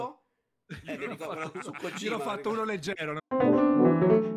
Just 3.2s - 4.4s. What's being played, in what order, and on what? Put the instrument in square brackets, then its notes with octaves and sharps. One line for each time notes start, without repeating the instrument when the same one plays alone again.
[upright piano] C4
[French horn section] B2 A3 D4 G4 [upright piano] B3
[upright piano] C4
D4
[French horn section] D3 F#3 B3 F#4
[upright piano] E3
F#3
A3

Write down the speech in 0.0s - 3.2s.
bello. Eh, Io mi ne ho ricordo fatto, su uno- Kojima, ho fatto uno leggero, ne